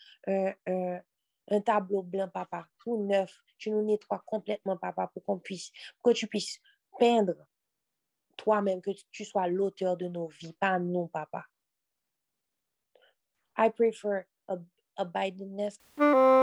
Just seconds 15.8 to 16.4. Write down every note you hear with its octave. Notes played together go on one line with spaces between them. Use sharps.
D4
C4